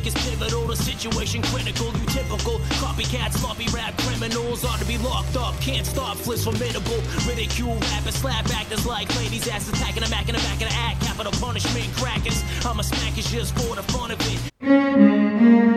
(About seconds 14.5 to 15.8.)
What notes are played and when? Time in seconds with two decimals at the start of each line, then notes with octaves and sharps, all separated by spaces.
14.64 C#4
14.99 G#3
15.37 A#3